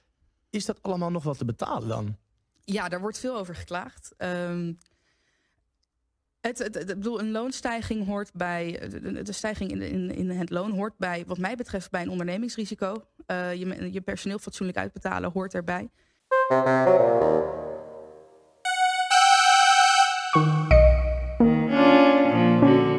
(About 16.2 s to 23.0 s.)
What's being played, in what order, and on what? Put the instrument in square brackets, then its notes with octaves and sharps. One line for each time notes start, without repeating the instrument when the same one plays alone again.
[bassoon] C5
C3
C3
F#3
A#2
D#2
[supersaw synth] F#5
F#5 G5 E6 F#6 G6
[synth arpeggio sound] D#3 C#6
B1 D#5 C#7
[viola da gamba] D#3 [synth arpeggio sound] A#3
[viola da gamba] C#4 D4 F4
A#2 F3
[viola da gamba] D3 F#4 [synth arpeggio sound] C#4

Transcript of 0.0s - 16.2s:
Is dat allemaal nog wat te betalen dan? Ja, daar wordt veel over geklaagd. Ehm, Het, bedoel, een loonstijging hoort bij. De, stijging in, in, in het loon hoort bij, wat mij betreft, bij een ondernemingsrisico. Eh, je, je personeel fatsoenlijk uitbetalen hoort erbij.